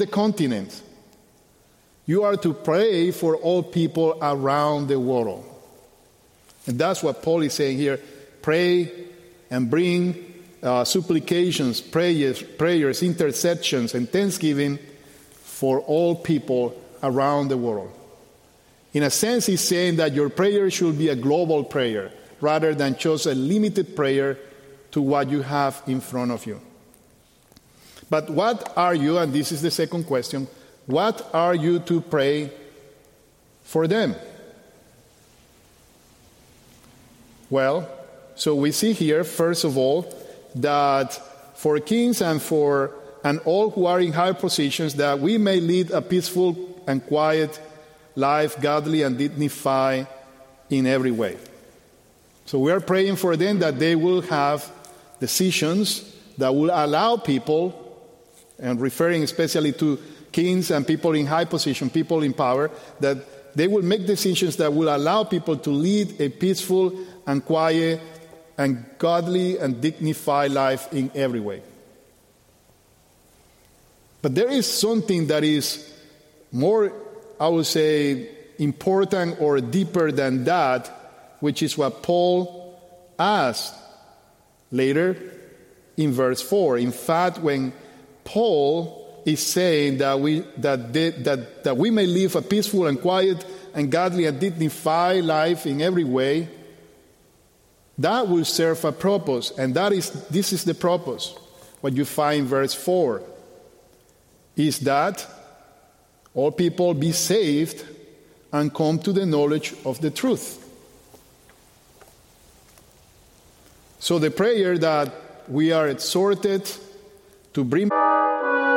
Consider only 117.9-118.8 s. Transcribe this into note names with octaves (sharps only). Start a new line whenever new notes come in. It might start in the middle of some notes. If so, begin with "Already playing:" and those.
Already playing: D#4 G#4 B4 D5
C#4 F#4 B4